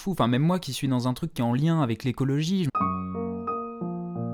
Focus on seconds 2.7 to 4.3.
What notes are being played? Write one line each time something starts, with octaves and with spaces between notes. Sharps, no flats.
D#6
F#2 C#6
A#3
A#3 D#6
F3
A#2